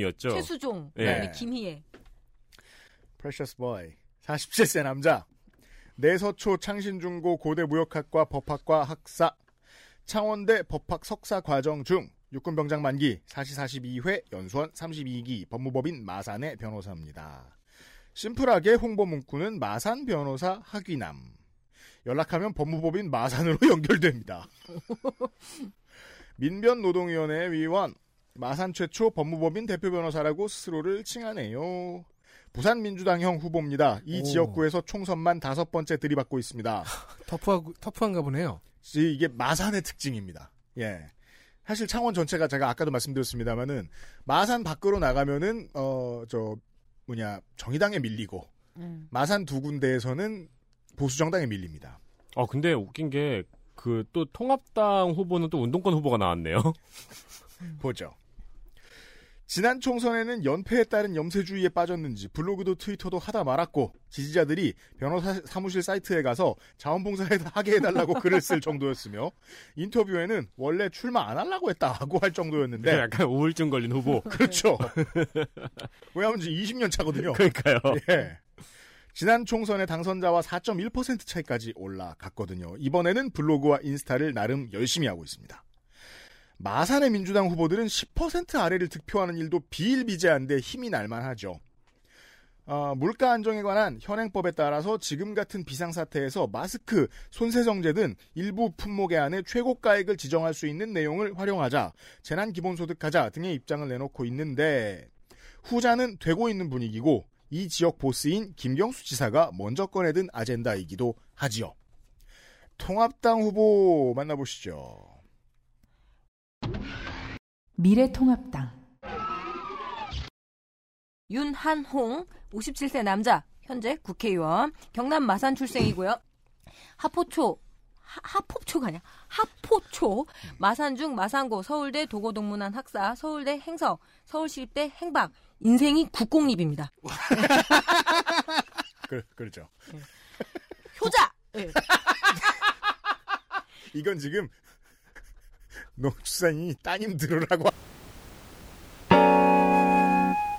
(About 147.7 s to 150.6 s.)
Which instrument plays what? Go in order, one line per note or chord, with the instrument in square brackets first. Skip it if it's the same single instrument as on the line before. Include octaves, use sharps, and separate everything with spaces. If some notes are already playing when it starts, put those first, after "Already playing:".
[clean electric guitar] F#3 B3 C#4 [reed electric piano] A4 D5 A#5 [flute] G#5